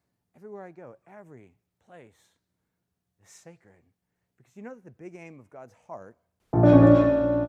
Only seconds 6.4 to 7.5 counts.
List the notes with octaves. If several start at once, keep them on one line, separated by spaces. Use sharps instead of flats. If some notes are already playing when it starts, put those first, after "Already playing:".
A#1 F4
D4
A#1 C#4
D4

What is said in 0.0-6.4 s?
everywhere I go, every place is sacred. Because you know that the big aim of God's heart